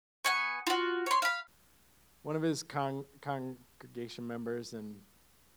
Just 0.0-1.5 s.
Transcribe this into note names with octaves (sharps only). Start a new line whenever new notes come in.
B3 G#5 C#6
F4 F#4
C#5 C6
F5 B5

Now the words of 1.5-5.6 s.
one of his con- congregation members, and